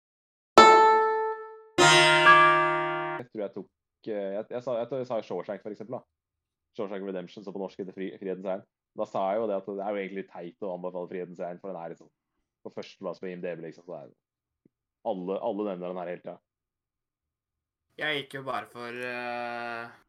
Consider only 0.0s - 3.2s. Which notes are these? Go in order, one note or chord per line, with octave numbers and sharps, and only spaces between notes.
A4
D#3 D#4 F4
D6 G#6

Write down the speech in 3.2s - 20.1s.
Jeg tror jeg tok eh, Jeg, jeg, sa, jeg, sa Shawshank, for eksempel. da. Shawshank Redemption, så på norsk heter Frihetens Egn. Da sa jeg jo det at det er jo egentlig teit å anbefale Frihetens Egn, for den er liksom på førsteplass på IMDb, liksom. Så det er alle, alle nevner den her hele tida. Jeg gikk jo bare for uh,